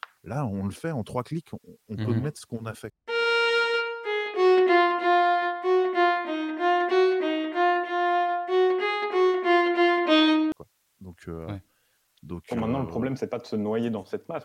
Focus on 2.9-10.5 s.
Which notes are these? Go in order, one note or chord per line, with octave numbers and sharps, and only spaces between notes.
A#4
G#4
F#4
F4
F4
F#4
F4
D#4
F4
F#4
D#4
F4
F4
F#4
G#4
F#4
F4
F4
D#4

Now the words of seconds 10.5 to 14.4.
Quoi. Donc, euh, Ouais. donc Bon, maintenant, euh, le problème, c'est pas de se noyer dans cette masse.